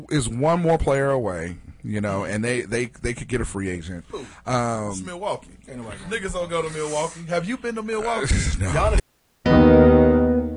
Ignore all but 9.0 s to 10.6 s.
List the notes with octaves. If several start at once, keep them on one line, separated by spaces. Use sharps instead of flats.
D#2 D#3 B3 B4 D#5